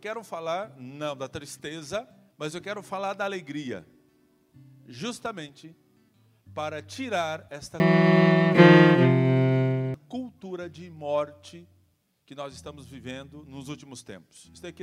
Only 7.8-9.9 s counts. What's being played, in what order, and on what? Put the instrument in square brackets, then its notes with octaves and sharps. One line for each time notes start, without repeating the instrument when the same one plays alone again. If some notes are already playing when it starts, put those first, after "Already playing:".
Already playing: [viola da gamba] E3 F#3
D#3 F3
C3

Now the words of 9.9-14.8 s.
cultura de morte que nós estamos vivendo nos últimos tempos. Isso daqui